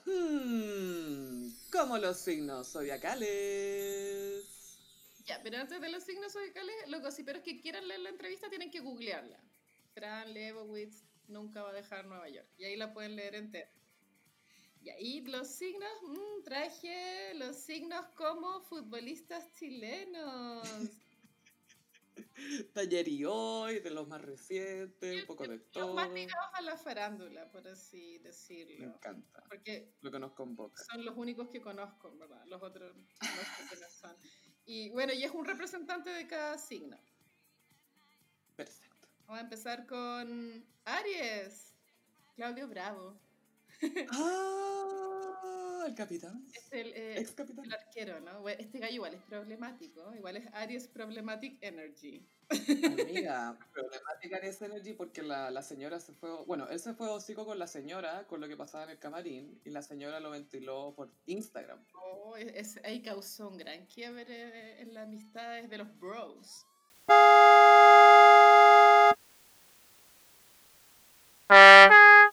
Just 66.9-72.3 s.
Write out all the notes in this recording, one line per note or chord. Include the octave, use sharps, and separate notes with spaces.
G#4 F5
G3
G#4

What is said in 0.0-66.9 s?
Hmm, como los signos zodiacales. Ya, pero antes de los signos zodiacales, los gossiperos que quieran leer la entrevista tienen que googlearla. Fran Lebowitz nunca va a dejar Nueva York. Y ahí la pueden leer entera. Y ahí los signos, mmm, traje los signos como futbolistas chilenos. Taller y hoy, de los más recientes, un poco de todo. Los más ligados a la farándula, por así decirlo. Me encanta. Porque lo que nos convoca. Son los únicos que conozco, ¿verdad? Los otros no sé quiénes son. Y bueno, y es un representante de cada signo. Perfecto. Vamos a empezar con Aries. Claudio Bravo. ¡Ah! El capitán. Es el, eh, Ex capitán. el arquero, ¿no? Este gallo igual es problemático. Igual es Aries Problematic Energy. Amiga, Problematic Aries Energy porque la, la, señora se fue. Bueno, él se fue hocico con la señora, con lo que pasaba en el camarín, y la señora lo ventiló por Instagram. Oh, es, ahí causó un gran quiebre en las amistades de los bros.